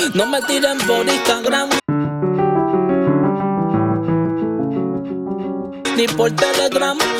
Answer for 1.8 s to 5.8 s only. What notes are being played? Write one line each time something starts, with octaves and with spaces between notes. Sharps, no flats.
D3
D3
F#3
G4
E4
F#3
C#4
D3
G3
G3
E3
A2
E3
E3
E3
A3
C#3
F#3
C#4
F#3
G3
C#4
C#4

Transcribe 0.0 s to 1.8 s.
No me tiren por Instagram